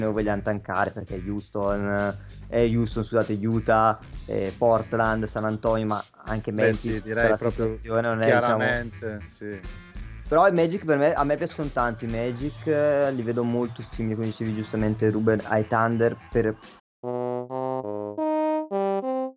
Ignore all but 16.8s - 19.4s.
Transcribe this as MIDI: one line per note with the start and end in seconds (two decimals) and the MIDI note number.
17.04 17.41 47
17.50 17.82 48
17.84 18.10 44
18.18 18.62 63
18.71 19.00 55
19.03 19.25 60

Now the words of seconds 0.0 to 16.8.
noi vogliamo tankare perché Houston, eh, Houston scusate, Utah, eh, Portland, San Antonio, ma anche Memphis, Beh, sì, direi la situazione non è chiaramente, diciamo... sì. Però i Magic per me, a me piacciono tanto i Magic, eh, li vedo molto simili, come dicevi giustamente Ruben, ai Thunder per